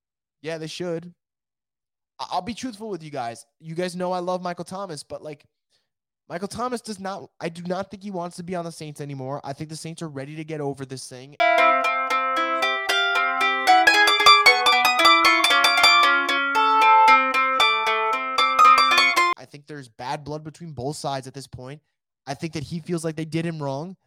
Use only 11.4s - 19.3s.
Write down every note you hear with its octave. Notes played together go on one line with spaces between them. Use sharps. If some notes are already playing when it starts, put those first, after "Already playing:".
Already playing: E4 F5
C4
C4
C4
E4
G4
G4 F5
C4
G4
E4 F#5
G#5
G#4
D6
G#4
D6
B3 C#6
D6
B3
D#6
E4
D6
F4 C#6
D6
C#4
D6
F4
D6
C#4
C#4
A4
C4
C4
C4
A3 D6
A3
C4
C4 D6
D#6
C4
D6
F4
C#6
F4 C6